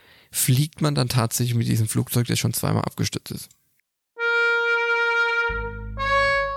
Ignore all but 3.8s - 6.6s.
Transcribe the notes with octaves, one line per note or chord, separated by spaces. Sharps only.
A#4
G#1
C#5